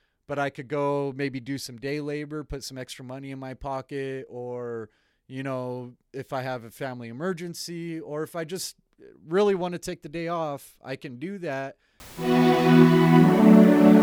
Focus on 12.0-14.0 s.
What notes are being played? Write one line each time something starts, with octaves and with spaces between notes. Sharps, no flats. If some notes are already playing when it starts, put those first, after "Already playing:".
E3 B3 F#4 B4
F#3 A3 D4